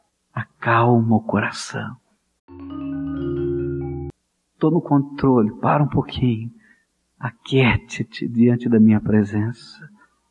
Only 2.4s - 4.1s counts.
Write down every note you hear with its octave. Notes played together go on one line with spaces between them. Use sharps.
F2 C#4
C#4
D#3 D#4
C#4
D#2
D#4
C#3 F4
D#4
D#2 C#4 F4
C#3
D#2